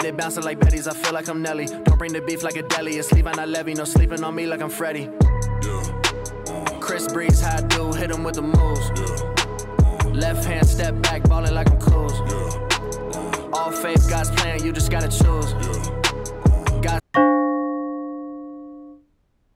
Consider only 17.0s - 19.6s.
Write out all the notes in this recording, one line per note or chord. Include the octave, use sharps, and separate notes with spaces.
D4 C5 F5 C#6 A#6